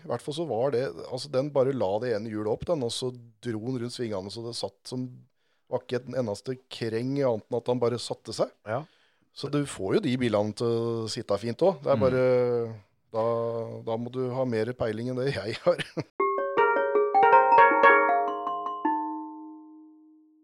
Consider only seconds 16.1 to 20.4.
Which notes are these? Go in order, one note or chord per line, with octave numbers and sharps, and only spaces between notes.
G4
C#5
G#4 A#4
C#5
G#4
G5
A#4
C5 A#5
A#5
A#4 C#5
D#4
A#4 C#5
G#4
F5
C6
C6
C6
D#4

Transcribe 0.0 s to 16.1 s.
I hvert fall så var det Altså, den bare la det ene hjulet opp, den, og så dro den rundt svingene så det satt som Var ikke et eneste kreng annet enn at han bare satte seg. Ja. Så du får jo de bilene til å sitte fint òg. Det er bare da, da må du ha mer peiling enn det jeg har.